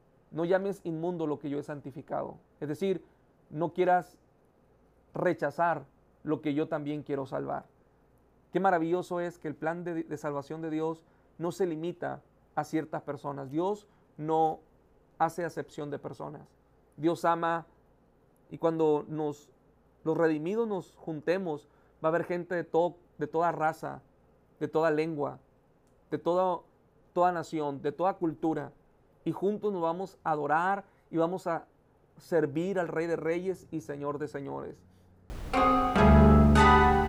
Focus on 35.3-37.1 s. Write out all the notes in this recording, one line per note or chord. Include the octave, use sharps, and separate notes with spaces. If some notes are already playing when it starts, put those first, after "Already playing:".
C4 F#4 G#4
D2 F3 G3 G#4 E5
G4 G#4 F#5 A5 B5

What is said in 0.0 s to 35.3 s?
no llames inmundo lo que yo he santificado. Es decir, no quieras rechazar lo que yo también quiero salvar. Qué maravilloso es que el plan de, salvación de Dios no se limita a ciertas personas. Dios no hace acepción de personas. Dios ama y cuando nos, los redimidos nos juntemos, va a haber gente de, todo, de toda raza, de toda lengua, de toda nación, de toda cultura. Y juntos nos vamos a adorar y vamos a servir al Rey de Reyes y Señor de Señores.